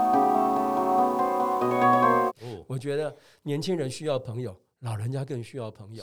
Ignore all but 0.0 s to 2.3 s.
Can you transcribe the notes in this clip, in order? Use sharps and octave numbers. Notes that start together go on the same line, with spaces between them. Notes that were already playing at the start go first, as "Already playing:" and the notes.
Already playing: F#3 A3 B3 D#4
C#3 G4
A3
A3
F#3
B3
B3 C5
B3
B2 D#5
C#5
B2 C#5
C#5
A#3 C5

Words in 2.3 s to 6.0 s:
哦我觉得年轻人需要朋友，老人家更需要朋友。